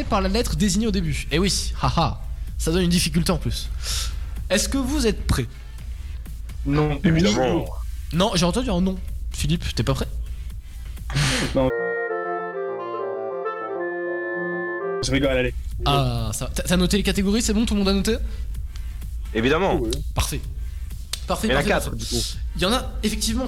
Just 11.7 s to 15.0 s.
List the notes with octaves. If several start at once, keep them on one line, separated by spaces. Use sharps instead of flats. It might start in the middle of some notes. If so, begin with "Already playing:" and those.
Already playing: A#2 A#4
F3
F3
F3 A4
F3
F3
F3 G4
A#2
F4
A#2
A4
A2 G4
A2
F3
F3 A4
A2 A4
G4
F3 F4
F3
A2
A2
F3
A2
A2
F3 G4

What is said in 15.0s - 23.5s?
je rigole, allez. Ah, ça. T'as t'as noté les catégories, c'est bon, tout le monde a noté? Évidemment. Parfait. Parfait. Il y en a parfait, 4 parfait. du coup. Il y en a effectivement